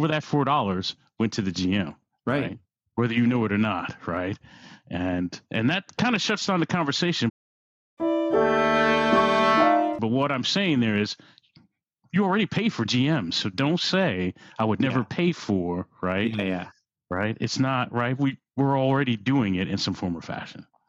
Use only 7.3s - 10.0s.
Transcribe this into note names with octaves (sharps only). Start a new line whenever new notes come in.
E4 D5
D#2 A3 G4 A4 D5 G6
G3 C#6
D#4 F4 D5 E5 F5